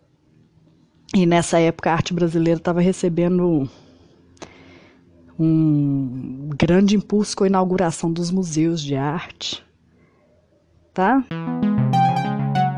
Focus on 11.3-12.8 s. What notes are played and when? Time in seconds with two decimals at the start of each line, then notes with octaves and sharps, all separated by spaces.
11.31 E3
11.47 B3
11.62 G#3
11.78 C3
11.93 F3 G5
12.05 C#3 G#5
12.16 G5
12.24 G#3
12.39 C#3
12.55 F#3 F#5